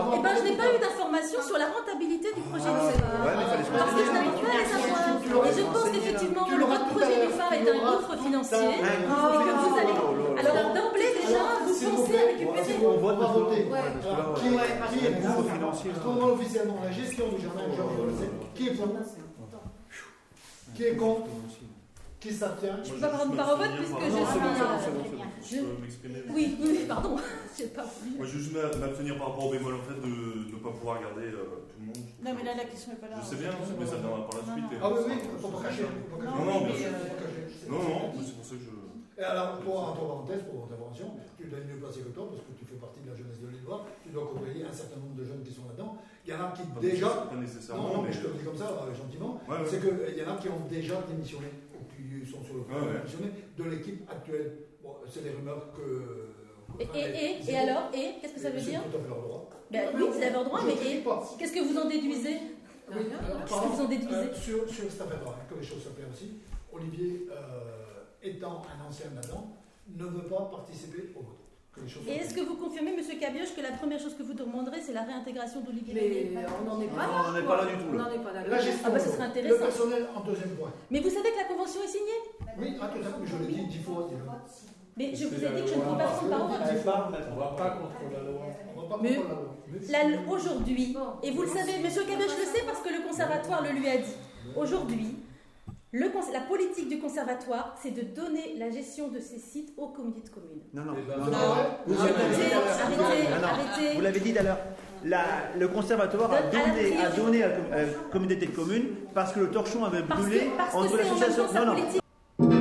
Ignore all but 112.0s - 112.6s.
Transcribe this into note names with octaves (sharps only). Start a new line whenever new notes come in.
E3 A#3 C#4 G#4